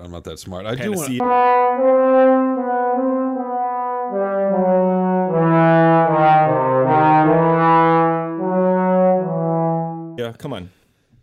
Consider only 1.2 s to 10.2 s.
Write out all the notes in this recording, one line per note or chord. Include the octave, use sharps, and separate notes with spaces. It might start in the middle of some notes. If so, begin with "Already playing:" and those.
Already playing: B3
C4
B3
C4
B3
G3
F#3
E3
D#3
C3
D#3
E3
F#3
E3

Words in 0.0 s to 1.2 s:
I'm not that smart. I Panacea.